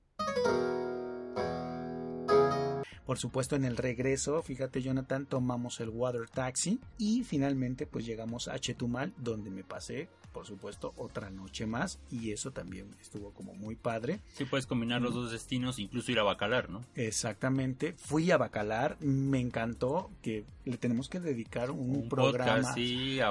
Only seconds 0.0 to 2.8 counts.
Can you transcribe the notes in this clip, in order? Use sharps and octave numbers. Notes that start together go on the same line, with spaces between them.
D#5
C#5
B4
E2 B2 A#4
E2 B2
E2 C#3 E3 G#4
D#5